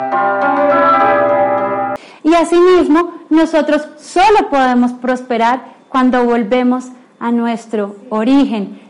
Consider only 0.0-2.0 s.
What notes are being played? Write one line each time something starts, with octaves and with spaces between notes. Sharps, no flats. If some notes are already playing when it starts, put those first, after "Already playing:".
Already playing: C3 G4
G3 F4
G3 C#4
C#4
C3 E4
G4
A#2 G#4
G3
G3